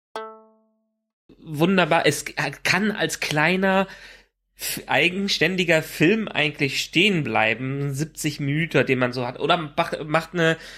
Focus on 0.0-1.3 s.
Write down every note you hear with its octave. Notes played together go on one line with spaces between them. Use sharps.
A3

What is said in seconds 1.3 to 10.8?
wunderbar, es kann als kleiner eigenständiger Film eigentlich stehen bleiben, 70 Minuten, den man so hat, oder mach- macht eine,